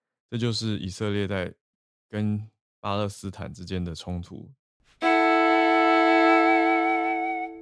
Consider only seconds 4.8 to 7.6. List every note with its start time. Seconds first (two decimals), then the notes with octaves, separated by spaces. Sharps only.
5.02 E4 A4 F#5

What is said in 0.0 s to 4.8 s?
这就是以色列在跟巴勒斯坦之间的冲突